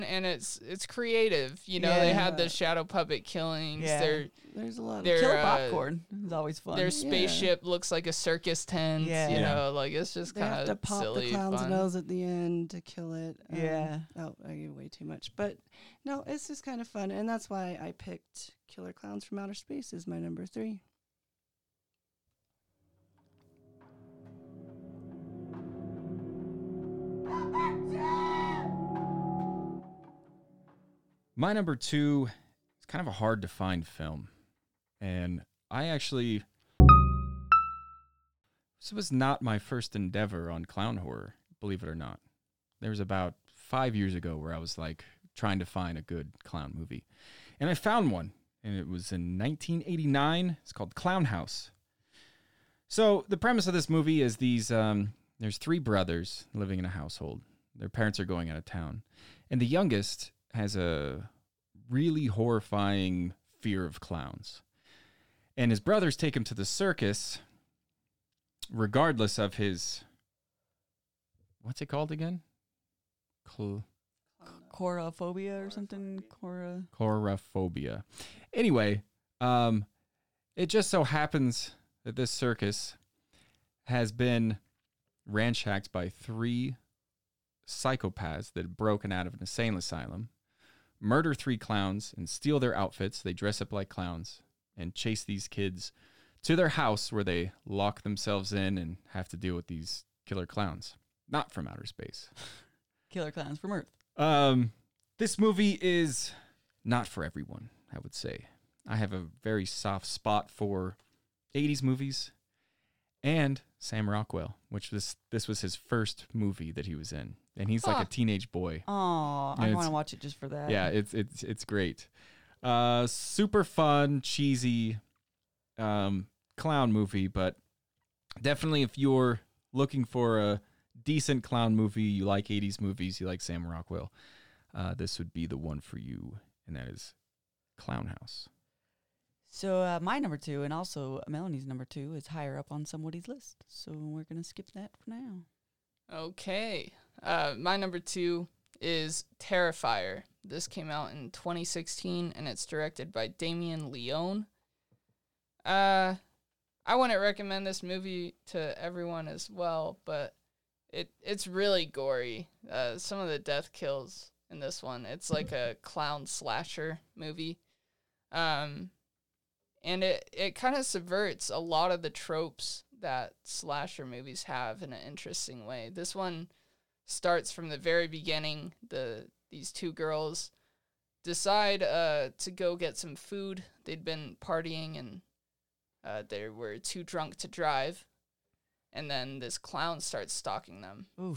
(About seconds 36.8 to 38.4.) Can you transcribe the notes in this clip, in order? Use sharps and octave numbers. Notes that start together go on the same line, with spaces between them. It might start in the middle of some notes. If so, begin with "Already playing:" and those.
Already playing: C#2 C3 D#3 F#3
D#6
E6